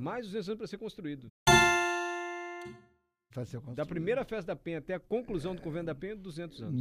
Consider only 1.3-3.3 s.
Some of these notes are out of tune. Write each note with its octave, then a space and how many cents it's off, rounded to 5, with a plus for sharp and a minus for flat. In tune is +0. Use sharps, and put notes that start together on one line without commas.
F4 +0 A5 +0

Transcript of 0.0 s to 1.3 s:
Mais de 200 anos para ser construído.